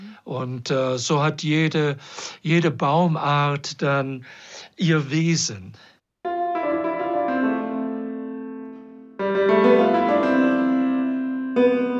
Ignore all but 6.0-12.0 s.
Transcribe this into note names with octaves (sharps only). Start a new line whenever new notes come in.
F4
E4
D4
E4
E4
F4
D4
C4
A3
G3
G3
A3
B3
F4
E4
D4
C4
B3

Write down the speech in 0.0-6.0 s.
Und äh, so hat jede, jede Baumart dann ihr Wesen,